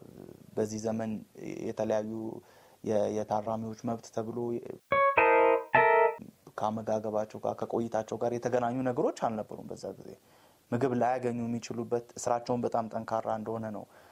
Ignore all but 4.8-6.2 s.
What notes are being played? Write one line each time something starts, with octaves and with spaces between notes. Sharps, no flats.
C#5
E4 A#4 C5 D#5 A5
A4 A#4 D#5 E5 A5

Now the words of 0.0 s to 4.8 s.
በዚህ ዘመን የተለያዩ የታራሚዎች መብት ተብሎ